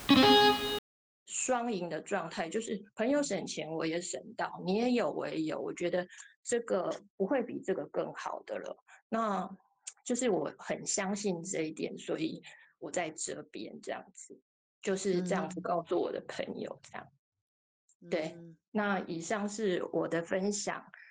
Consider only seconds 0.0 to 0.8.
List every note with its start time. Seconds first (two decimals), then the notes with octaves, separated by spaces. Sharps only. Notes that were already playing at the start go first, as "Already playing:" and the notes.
0.10 C#4
0.17 C4
0.23 G#4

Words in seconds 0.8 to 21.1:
双赢的状态，就是朋友省钱，我也省到，你也有，我也有。我觉得这个不会比这个更好的了。那就是我很相信这一点，所以我在这边这样子，就是这样子告诉我的朋友这样。对，那以上是我的分享。